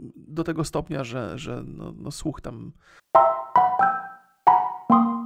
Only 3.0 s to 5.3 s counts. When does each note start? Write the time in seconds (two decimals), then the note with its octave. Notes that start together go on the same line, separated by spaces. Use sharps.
3.15 E5 G5 A#5 C6 E6
3.56 F#5 B5
3.79 G5 E6 G6
4.47 F#5 G#5 A#5 B5
4.90 A#3 G5 C6 D#6